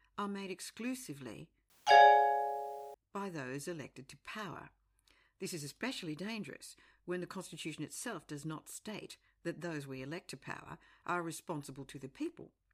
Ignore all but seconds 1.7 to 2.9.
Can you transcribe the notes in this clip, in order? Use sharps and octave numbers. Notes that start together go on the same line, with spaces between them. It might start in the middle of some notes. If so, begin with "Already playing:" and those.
G#4 C#5 D5 F5 F#5 G#5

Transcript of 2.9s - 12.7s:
by those elected to power. This is especially dangerous when the Constitution itself does not state that those we elect to power are responsible to the people